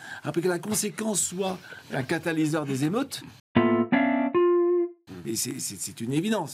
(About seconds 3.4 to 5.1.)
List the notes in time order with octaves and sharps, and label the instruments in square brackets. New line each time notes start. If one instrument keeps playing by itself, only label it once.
[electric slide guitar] A2 A#3 B3 F4 A4 E5
B3 C#4 D4 C#5 E5 F5
F4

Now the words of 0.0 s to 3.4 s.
Après que la conséquence soit un catalyseur des émeutes,